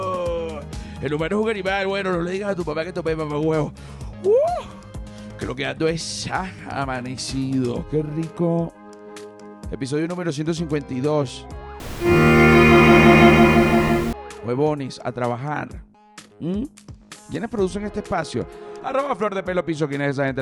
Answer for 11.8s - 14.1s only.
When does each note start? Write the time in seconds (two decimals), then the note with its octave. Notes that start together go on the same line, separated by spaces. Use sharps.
12.03 D#2 F4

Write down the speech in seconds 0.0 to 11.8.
El humano es un animal, bueno, no le digas a tu papá que tope papá huevo. Uh, creo que ando es amanecido. Qué rico. Episodio número 152.